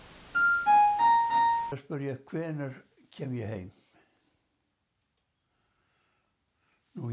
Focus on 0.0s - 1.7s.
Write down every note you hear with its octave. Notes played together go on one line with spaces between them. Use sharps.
F6
G#5
A#5
A#5